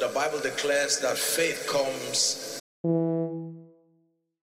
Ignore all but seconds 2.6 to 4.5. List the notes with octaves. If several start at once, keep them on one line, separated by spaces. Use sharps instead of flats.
E3